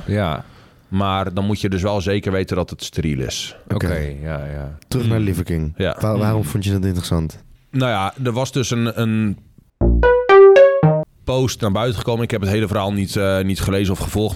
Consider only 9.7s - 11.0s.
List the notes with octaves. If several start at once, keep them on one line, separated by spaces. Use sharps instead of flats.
A#1
B4
G4
C#5
D#3